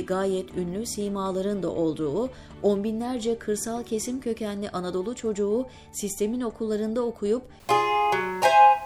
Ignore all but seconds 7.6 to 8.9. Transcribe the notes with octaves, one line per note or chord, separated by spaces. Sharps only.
F4 G#4
F#3
C5 E5 G#5 A#5